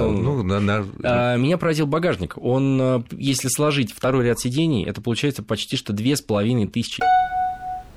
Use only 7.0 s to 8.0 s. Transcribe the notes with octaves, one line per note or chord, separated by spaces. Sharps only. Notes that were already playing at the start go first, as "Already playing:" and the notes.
F#5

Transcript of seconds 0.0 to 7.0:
Ну, ну, на, на... А, меня поразил багажник. Он, э, если сложить второй ряд сидений, это получается почти что две с половиной тысячи